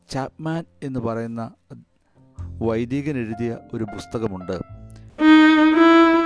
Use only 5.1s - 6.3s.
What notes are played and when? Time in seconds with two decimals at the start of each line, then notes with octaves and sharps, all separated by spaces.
5.21 D#4
5.74 E4